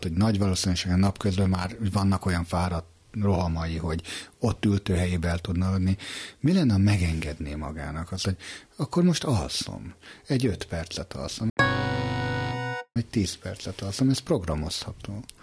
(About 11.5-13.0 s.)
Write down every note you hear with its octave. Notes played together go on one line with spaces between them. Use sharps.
D1 G1 B2 C4 B4 C#5 F#5 A#5